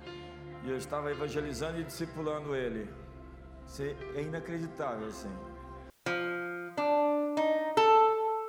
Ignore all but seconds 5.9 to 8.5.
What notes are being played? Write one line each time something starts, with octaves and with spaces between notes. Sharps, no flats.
F3
D4
D#4
A4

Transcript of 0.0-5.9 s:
E eu estava evangelizando e discipulando ele. Isso é inacreditável assim.